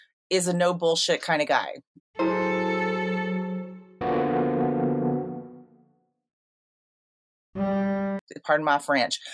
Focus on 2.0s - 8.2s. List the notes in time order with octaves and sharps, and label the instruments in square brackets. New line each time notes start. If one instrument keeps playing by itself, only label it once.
[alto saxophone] F#3 [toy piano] E4 A#5 E6 [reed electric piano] G#4 C5 [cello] A4
[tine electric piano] D3 F3 A#3 B3 F#4
[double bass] G3